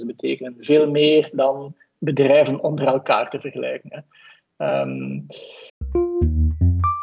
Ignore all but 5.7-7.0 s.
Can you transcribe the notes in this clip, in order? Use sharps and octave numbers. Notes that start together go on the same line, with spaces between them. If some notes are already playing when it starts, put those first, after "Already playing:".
C2
F4
D#2
F2
D6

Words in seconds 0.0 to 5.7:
betekenen. Veel meer dan bedrijven onder elkaar te vergelijken. Hè. Um,